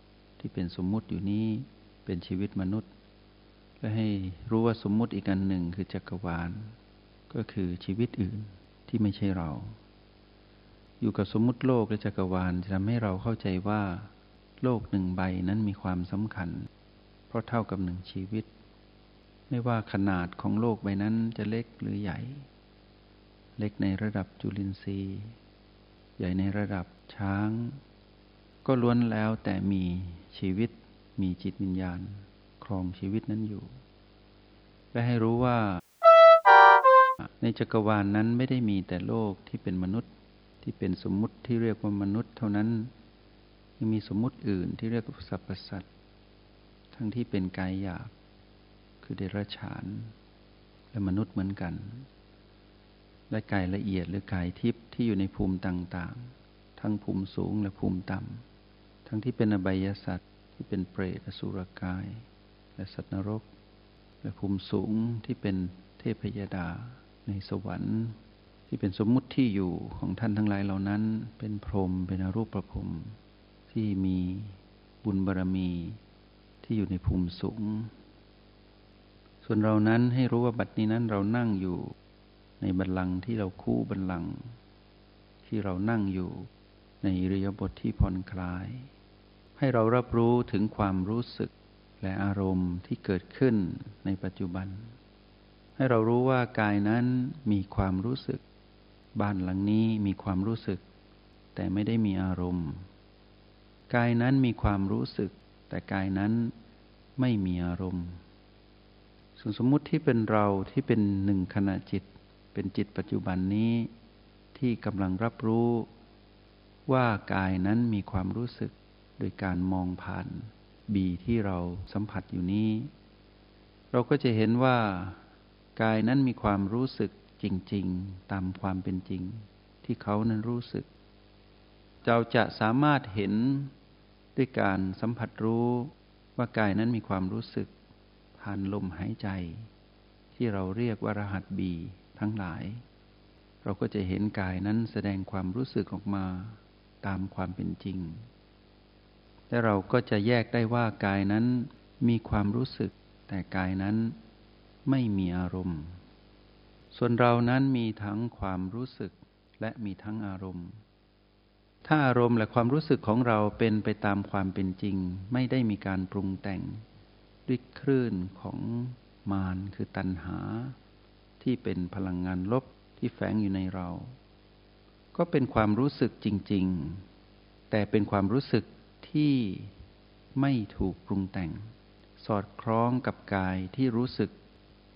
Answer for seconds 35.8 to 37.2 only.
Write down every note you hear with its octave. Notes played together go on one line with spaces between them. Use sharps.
E5
F#4 G4 A#4 D5 G5 B5
C5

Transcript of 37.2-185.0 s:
ในจักรวาลนนั้นไม่ได้มีแต่โลกที่เป็นมนุษย์ที่เป็นสมมุติที่เรียกว่ามนุษย์ เท่านั้นยังมีสมมุติอื่นที่เรียกว่าสรรพสัตว์ทั้งที่เป็นกายหยาบคือเดรัจฉานและมนุษย์เหมือนกันและกายละเอียดหรือกายทิพย์ที่อยู่ในภูมิต่าง ๆทั้งภูมิสูงและภูมิต่ำ ทั้งที่เป็นอบายสัตว์ที่เป็นเปรตอสุรกายและสัตว์นรกและภูมิสูงที่เป็นเทพยดาในสวรรค์ที่เป็นสมมุติที่อยู่ของท่านทั้งหลายเหล่านั้นเป็นพรหมเป็นอรูปประพรมที่มีบุญบารรมีที่อยู่ในภูมิสูงส่วนเรานั้นให้รู้ว่าบัดนี้นั้นเรานั่งอยู่ในบัลลังก์ที่เราคู่บัลลังก์ที่เรานั่งอยู่ในอิริยาบถทที่ผ่อนคลายให้เรารับรู้ถึงความรู้สึกและอารมณ์ที่เกิดขึ้นในปัจจุบันให้เรารู้ว่ากายนั้นมีความรู้สึกบ้านหลังนี้มีความรู้สึกแต่ไม่ได้มีอารมณ์กายนั้นมีความรู้สึกแต่กายนั้นไม่มีอารมณ์ส่วนสมมุติที่เป็นเราที่เป็นหนึ่งขณะจิตเป็นจิตปัจจุบันนี้ที่กำลังรับรู้ว่ากายนั้นมีความรู้สึกโดยการมองผ่านบีที่เราสัมผัสอยู่นี้เราก็จะเห็นว่ากายนั้นมีความรู้สึกจริง ๆ ตามความเป็นจริงที่เขานั้นรู้สึกเราจะสามารถเห็นด้วยการสัมผัสรู้ว่ากายนั้นมีความรู้สึกผ่านลมหายใจที่เราเรียกว่ารหัสบีทั้งหลายเราก็จะเห็นกายนั้นแสดงความรู้สึกออกมาตามความเป็นจริงและเราก็จะแยกได้ว่ากายนั้นมีความรู้สึกแต่กายนั้นไม่มีอารมณ์ส่วนเรานั้นมีทั้งความรู้สึกและมีทั้งอารมณ์ถ้าอารมณ์และความรู้สึกของเราเป็นไปตามความเป็นจริงไม่ได้มีการปรุงแต่งด้วยคลื่นของมารคือตัณหาที่เป็นพลังงานลบที่แฝงอยู่ในเราก็เป็นความรู้สึกจริงๆ แต่เป็นความรู้สึกที่ไม่ถูกปรุงแต่งสอดคล้องกับกายที่รู้สึก